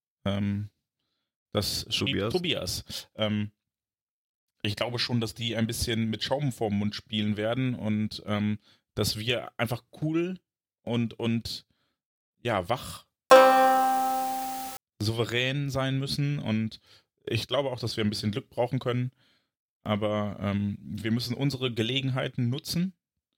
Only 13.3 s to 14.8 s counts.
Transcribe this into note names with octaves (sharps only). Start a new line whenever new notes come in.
G3 C4